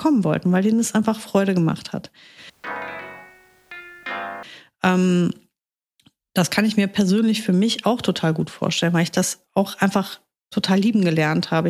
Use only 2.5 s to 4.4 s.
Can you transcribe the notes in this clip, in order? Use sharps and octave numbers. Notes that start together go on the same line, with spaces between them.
F#2 C#3 E3 G#3 B3 D#4
D#4
F4
E4
F#4
F4
G2 E3 G#3 C4 F4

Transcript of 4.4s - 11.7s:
Ähm, das kann ich mir persönlich für mich auch total gut vorstellen, weil ich das auch einfach total lieben gelernt habe.